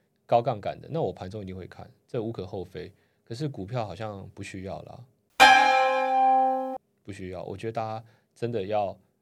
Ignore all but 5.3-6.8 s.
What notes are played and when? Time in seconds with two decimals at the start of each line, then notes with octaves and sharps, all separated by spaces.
5.40 C4 G5 G#5